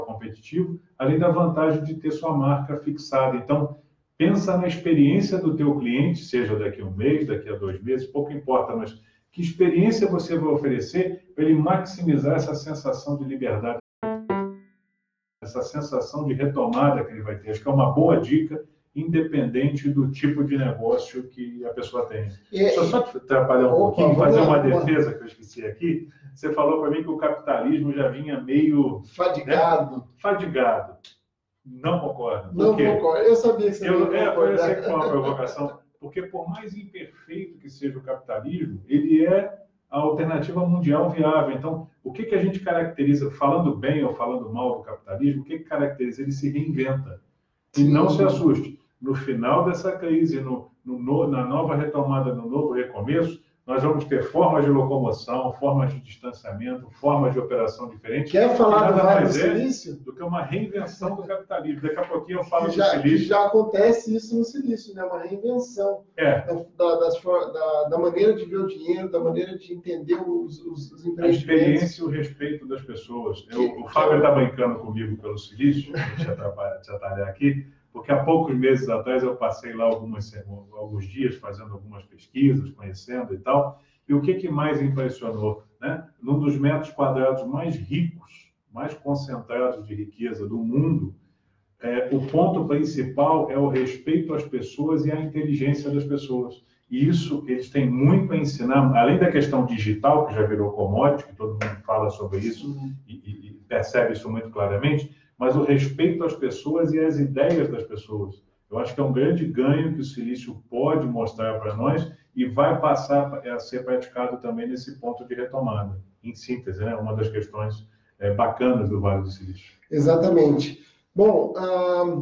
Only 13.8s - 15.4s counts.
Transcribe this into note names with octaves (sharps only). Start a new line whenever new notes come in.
A3
G3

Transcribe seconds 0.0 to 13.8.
competitivo, além da vantagem de ter sua marca fixada. Então, pensa na experiência do teu cliente, seja daqui a um mês, daqui a dois meses, pouco importa, mas que experiência você vai oferecer para ele maximizar essa sensação de liberdade,